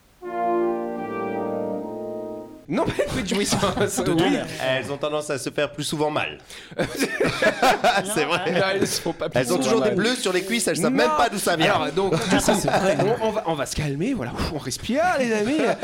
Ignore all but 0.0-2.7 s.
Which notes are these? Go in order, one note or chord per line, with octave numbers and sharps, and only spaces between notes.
F3 A#3 D4 F4
G4
A2 G3 A#3 D4 G4
D#4
A#2 A3 C4 D#4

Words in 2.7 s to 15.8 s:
Non, pas de jouissance. Oui. Elles ont tendance à se faire plus souvent mal. c'est vrai. Non, elles sont pas plus Elles ont toujours des bleus sur les cuisses, elles savent Non. même pas d'où ça vient. Alors, donc, du coup, on, on va, on va se calmer, voilà, on respire, les amis.